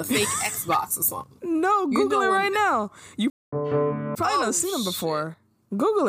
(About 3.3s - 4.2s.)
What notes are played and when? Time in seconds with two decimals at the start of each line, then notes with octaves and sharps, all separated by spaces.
3.52 D3
3.71 D3
3.90 A3